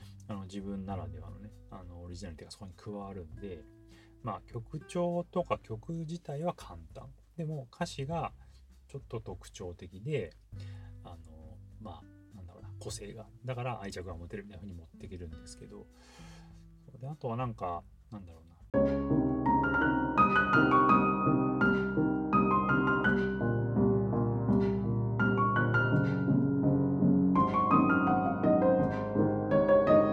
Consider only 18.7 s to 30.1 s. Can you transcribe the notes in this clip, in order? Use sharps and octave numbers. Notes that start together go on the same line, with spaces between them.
C#2 C#5
C3 D#3
C#2 A#5
F6
F6
C3 D#3 F#6
C2 D#6
F#6
C3 D#3 F6
C#6
C2 D#6
C3 D#3
C2 F6
C3 D#3
C2 D#6
C6
C3 D#3 F6
F6
C2 F#6
A#2
C2
A#2
C2
A#2
C2 F6
C#6
A#2 F#6
F6
F#1
F#2 C#3
F#1
F#2 C#3
G#1 C6
C#6
F#2 D#3 D#6
F6
G#1 F#5
F5
F#2 D#3 D#5
C5
G#1
G#2 D#3
G#1 C#5
C#5
G#2 D#3 D#5